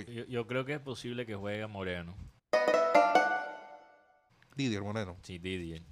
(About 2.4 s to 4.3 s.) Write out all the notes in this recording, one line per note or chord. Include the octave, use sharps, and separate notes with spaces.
B3 D#5
D#5
E5
D4 F5
F#5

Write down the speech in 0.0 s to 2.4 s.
Yo, yo creo que es posible que juegue Moreno.